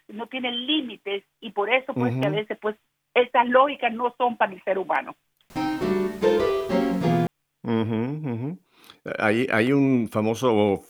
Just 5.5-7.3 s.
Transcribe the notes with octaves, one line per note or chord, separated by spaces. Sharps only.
C4 D#4 G5
G3 A3 D4 F#4
G#3 D#4 F4 A4 A#4 C5
G4 G#4 B4 E5
F#3 A#3 C4 C#4 F#4 G4
B2 E3 A#3 B3 F4 G#4